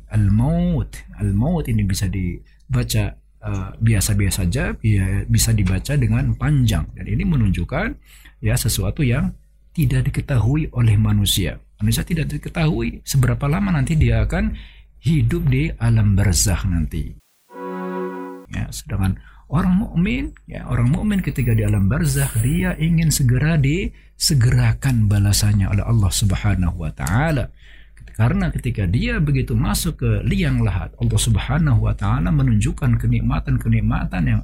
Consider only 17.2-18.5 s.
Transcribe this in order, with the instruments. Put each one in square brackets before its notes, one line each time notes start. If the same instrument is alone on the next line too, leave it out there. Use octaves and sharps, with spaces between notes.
[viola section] F#3 C#4 F#4 B4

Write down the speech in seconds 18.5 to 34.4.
Ya sedangkan orang mukmin ya orang mukmin ketika di alam barzah dia ingin segera disegerakan balasannya oleh Allah Subhanahu wa taala. Karena ketika dia begitu masuk ke liang lahat Allah Subhanahu wa taala menunjukkan kenikmatan-kenikmatan yang